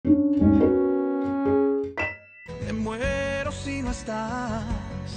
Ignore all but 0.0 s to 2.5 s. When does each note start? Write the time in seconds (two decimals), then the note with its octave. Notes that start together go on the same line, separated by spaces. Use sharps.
0.05 C#4 D4
0.39 G#1 D#2 C#4
0.60 B3 F#4 A#4
1.45 G#4
1.98 B6 E7